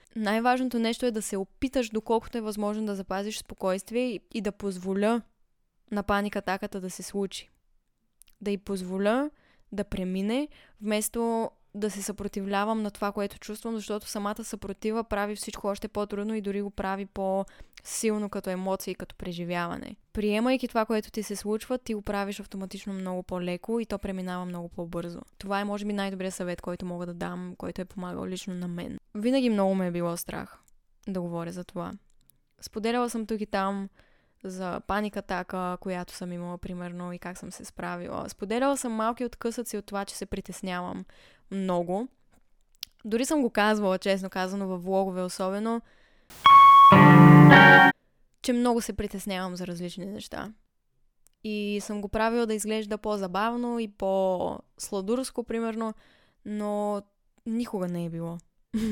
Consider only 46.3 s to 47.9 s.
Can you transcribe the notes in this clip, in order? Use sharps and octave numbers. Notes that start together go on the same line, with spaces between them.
C#6
D3 F3 G3
C#4 F#4 A#4 G5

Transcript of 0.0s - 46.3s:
Най-важното нещо е да се опиташ, доколкото е възможно да запазиш спокойствие и да позволя на паник атаката да се случи. Да й позволя да премине, вместо да се съпротивлявам на това, което чувствам, защото самата съпротива прави всичко още по-трудно и дори го прави по-силно като емоция и като преживяване. Приемайки това, което ти се случва, ти го правиш автоматично много по-леко и то преминава много по-бързо. Това е, може би, най-добрият съвет, който мога да дам, който е помагал лично на мен. Винаги много ме е било страх да говоря за това. Споделяла съм тук и там за паникатака, която съм имала, примерно, и как съм се справила. Споделяла съм малки откъсъци от това, че се притеснявам много. Дори съм го казвала, честно казано, във влогове особено,